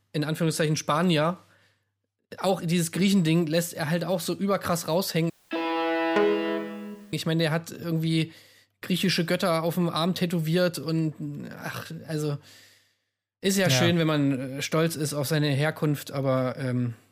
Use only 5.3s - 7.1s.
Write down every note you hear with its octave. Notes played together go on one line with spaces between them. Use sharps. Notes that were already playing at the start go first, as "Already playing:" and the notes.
E4 B4
G#3